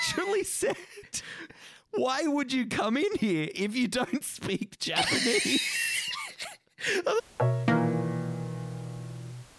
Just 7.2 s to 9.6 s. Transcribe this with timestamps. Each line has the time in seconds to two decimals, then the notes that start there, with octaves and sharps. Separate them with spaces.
7.40 B2 A#4 C#5 E5
7.68 A#2 D#3 E3 A#3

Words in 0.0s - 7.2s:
literally said, Why would you come in here if you don't speak Japanese? I'm like,